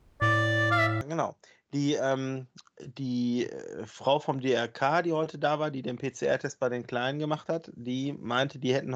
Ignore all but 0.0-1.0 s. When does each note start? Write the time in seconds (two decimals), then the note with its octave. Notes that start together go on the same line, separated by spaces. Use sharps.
0.21 A2 D5
0.71 F5
0.79 E5